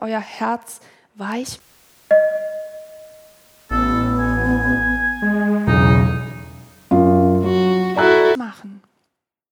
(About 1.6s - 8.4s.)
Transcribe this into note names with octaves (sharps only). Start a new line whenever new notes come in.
D#5
A1 B3 A4
G#5
G#3
B1 E2 C#3 D#4
F#2 F4
F#3 F#4
E4 F#4 A4 D5 A#5 F#6